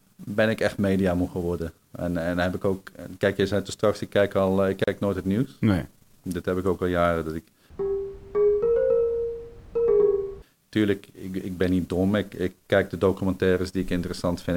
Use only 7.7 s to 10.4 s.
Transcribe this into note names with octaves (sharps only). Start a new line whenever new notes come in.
G4
G#4
A#4
C5
A#4
A#4
G#4
G4